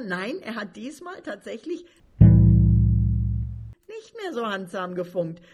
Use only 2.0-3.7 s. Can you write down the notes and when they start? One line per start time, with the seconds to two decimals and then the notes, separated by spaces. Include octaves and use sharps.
2.21 C2 A2 E3 G3